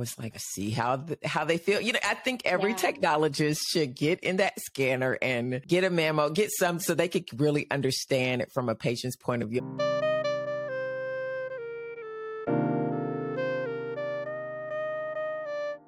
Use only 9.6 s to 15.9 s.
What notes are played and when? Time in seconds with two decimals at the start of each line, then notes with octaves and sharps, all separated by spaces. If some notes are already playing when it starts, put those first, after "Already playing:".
Already playing: C3 D#3 G3
9.79 D5
10.02 D#5
10.24 D5
10.46 D5
10.69 C5
11.50 C5
11.58 A#4
11.96 A#4
12.03 A4
12.47 C3 D#3 A#3 D4 F4 A#4
12.92 A4
13.36 C5
13.66 A#4
13.96 D5
14.26 D#5
14.70 D#5
15.15 D#5
15.45 D5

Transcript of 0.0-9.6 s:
was like, see how, how they feel. You know, I think every yeah. technologist should get in that scanner and get a mammo, get some so they could really understand it from a patient's point of view.